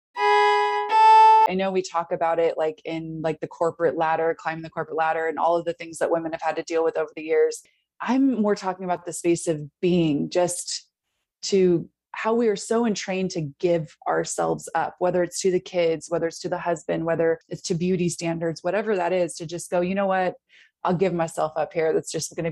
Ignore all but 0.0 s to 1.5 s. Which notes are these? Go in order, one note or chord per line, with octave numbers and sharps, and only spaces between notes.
G#4 B5
A4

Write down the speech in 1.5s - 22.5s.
i know we talk about it like in like the corporate ladder climbing the corporate ladder and all of the things that women have had to deal with over the years i'm more talking about the space of being just to how we are so entrained to give ourselves up, whether it's to the kids, whether it's to the husband, whether it's to beauty standards, whatever that is, to just go, you know what? I'll give myself up here. That's just going to